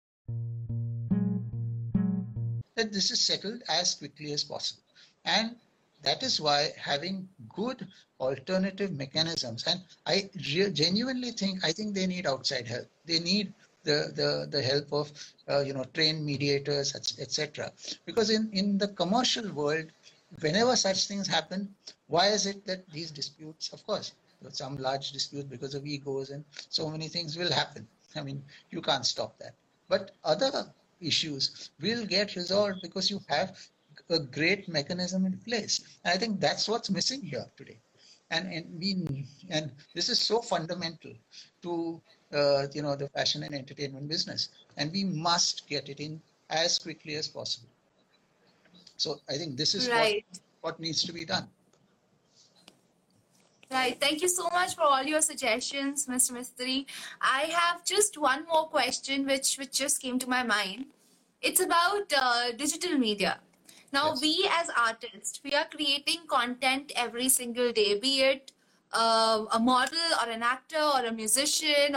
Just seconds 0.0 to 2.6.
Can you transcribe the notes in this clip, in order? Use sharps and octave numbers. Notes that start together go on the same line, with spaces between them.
A#2
A#2
A#2 F#3 G#3
A#2
A#2 F#3 G#3
A#2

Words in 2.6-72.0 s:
that this is settled as quickly as possible. And that is why having good alternative mechanisms, and I genuinely think I think they need outside help. They need the the, the help of uh, you know trained mediators, etc. Because in in the commercial world, whenever such things happen, why is it that these disputes, of course, some large dispute because of egos and so many things will happen. I mean, you can't stop that. But other issues will get resolved because you have a great mechanism in place. And I think that's what's missing here today. And, and we and this is so fundamental to uh, you know the fashion and entertainment business, and we must get it in as quickly as possible. So I think this is right. what, what needs to be done. Right. Thank you so much for all your suggestions, Mr. Mistry. I have just one more question which, which just came to my mind. It's about uh, digital media. Now, yes. we as artists, we are creating content every single day, be it uh, a model or an actor or a musician